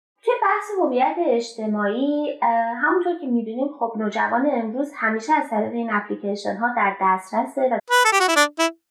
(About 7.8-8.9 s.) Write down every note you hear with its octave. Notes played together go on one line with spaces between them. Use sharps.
B4
A4
G4
F#4
E4
D4
E4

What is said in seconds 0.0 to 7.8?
توی بحث هویت اجتماعی همونطور که می‌دونیم خب نوجوان امروز همیشه از طریق این اپلیکیشن ها در دسترسه و